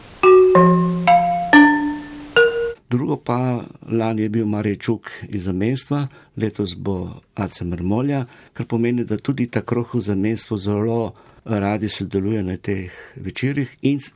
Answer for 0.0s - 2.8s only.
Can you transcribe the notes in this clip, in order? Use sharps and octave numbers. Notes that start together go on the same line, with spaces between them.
F#4
F3
F5
D4
A#4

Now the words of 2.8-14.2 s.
Drugo pa, lani je bil Marečuk iz zamestva, letos bo Ace Mrmolja, kar pomeni, da tudi ta kruh v zamestvo zelo radi sodeluje na teh večerjih in